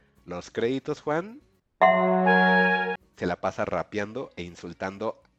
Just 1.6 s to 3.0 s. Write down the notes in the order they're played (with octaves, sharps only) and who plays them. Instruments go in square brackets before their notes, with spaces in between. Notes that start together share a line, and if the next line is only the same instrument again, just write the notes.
[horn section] F#3 [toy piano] E5 F#5 C6
[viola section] A#4 [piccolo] G#5